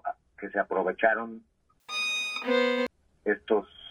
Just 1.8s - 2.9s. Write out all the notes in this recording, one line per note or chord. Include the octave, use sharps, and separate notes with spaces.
D#6
B3 C5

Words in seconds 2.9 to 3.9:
estos